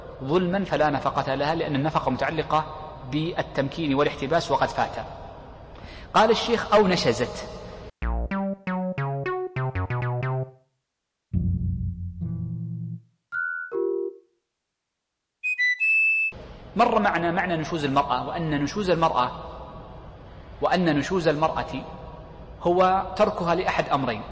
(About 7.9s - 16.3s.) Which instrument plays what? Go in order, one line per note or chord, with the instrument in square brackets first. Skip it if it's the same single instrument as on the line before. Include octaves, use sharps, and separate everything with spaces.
[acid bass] A#1
G3
F#3
C#3
F#4
C3
F#2
B2
B2
C3
[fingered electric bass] F#1 F2 [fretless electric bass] B1 G3
[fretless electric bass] A#2 E3 F3
[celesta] F6 F#6
F4 G4 A#4
[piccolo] D#7
B6
E7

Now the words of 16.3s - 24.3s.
مر معنا معنى نشوز المرأة وأن نشوز المرأة وأن نشوز المرأة هو تركها لأحد أمرين.